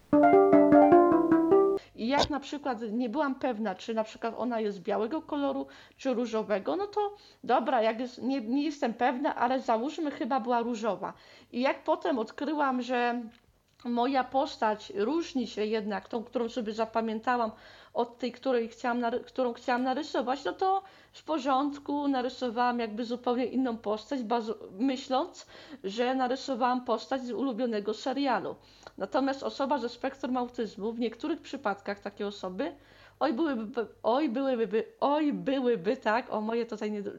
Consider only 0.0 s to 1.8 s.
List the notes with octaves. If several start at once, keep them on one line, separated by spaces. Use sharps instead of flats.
D4
F5
G4
D4 E5
D4 F5
G5
F4
E4
E4
G4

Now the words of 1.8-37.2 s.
i jak na przykład nie byłam pewna, czy na przykład ona jest białego koloru, czy różowego, no to dobra, jak jest, nie, nie jestem pewna, ale załóżmy chyba była różowa. I jak potem odkryłam, że moja postać różni się jednak, tą, którą sobie zapamiętałam, od tej, której chciałam którą chciałam narysować, no to w porządku narysowałam jakby zupełnie inną postać, myśląc, że narysowałam postać z ulubionego serialu. Natomiast osoba ze spektrum autyzmu, w niektórych przypadkach takie osoby, oj byłyby, oj byłyby, oj byłyby, tak, o moje tutaj nie,